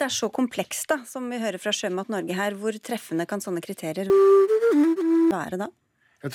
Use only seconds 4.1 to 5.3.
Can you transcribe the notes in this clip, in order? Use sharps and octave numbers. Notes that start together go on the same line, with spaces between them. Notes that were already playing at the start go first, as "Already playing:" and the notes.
Already playing: G4
A4
A#4
D4
E4
G4
E4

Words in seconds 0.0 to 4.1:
det er så komplekst, da, som vi hører fra Sjømat Norge her, hvor treffende kan sånne kriterier